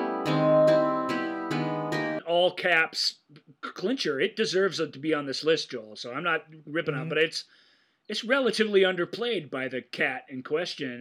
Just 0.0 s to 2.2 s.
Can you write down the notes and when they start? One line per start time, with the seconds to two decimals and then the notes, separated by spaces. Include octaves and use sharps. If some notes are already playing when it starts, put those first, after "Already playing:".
Already playing: G3 A3 B3 C#4 E4
0.26 D#3 G#3 C4
0.67 G3 C4 E4
1.09 G3 B3 E4 G4
1.51 D#3 G#3 B3 D4
1.92 A#3 D#4 G4 A#4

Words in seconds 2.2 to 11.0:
all caps clincher. It deserves to be on this list, Joel. So I'm not ripping Mhm. on, but it's it's relatively underplayed by the cat in question.